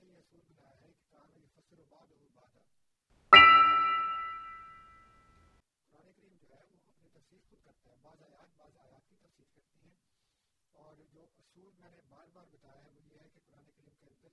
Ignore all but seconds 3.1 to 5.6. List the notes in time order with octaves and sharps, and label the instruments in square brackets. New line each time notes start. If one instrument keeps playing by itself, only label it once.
[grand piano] E6 B6 D7 F7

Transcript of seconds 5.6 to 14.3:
قرآن کریم جو ہے، وہ اپنی تفسیر خود کرتا ہے بعض آیات بعض آیات کی تفسیر کرتی ہیں۔ اور جو اصول میں نے بار بار بتایا ہے، وہ یہ ہے کہ قرآن کریم کے اندر